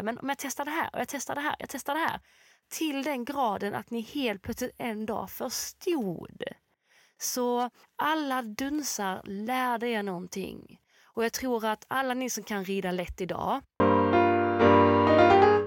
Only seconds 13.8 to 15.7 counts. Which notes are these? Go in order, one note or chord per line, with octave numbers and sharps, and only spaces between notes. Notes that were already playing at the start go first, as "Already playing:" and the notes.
Already playing: G2 G3 A#3 C5
F4
G2 G3 A#3
D#4
F4
G4
G#4